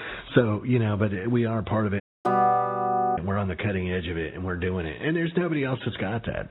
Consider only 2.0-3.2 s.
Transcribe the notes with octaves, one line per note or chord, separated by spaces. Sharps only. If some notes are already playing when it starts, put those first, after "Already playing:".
B2 G3 B3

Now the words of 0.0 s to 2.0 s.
so you know, but we are part of it.